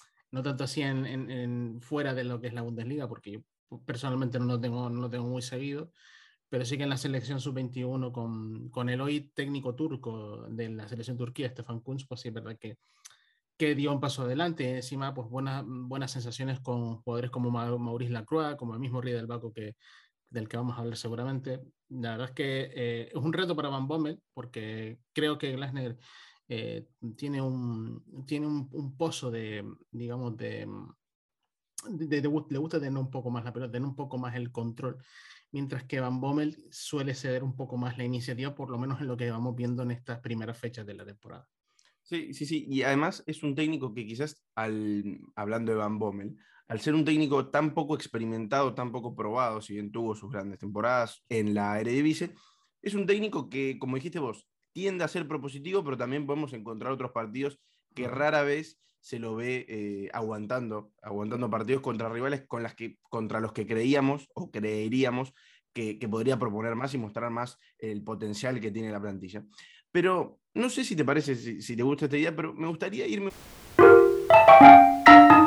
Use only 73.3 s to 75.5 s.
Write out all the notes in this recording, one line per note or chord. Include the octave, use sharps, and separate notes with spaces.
F4 G4 A#4
E5 A5
E5 G5 C#6
C#4 F5 G5
D4 F5 A#5 E6 A#6 B6
D#4 A5 D#6